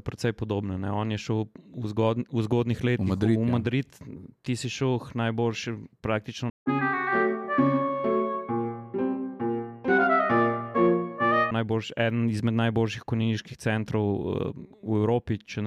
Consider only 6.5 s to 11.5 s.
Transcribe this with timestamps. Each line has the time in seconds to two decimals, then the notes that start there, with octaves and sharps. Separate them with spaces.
6.67 C#3 G#4
6.81 G4
6.93 F#4
7.07 G4
7.12 F#3 A3
7.49 D5
7.58 C#3 C#5
8.04 F#3 A3
8.49 A#2
8.94 G3 C4
9.40 A#2
9.84 G3 C4 F#5
9.99 F5
10.09 E5
10.19 D#5
10.29 A#2 D5
10.75 F3 A#3 C#5
11.20 A#2 D5
11.32 D#5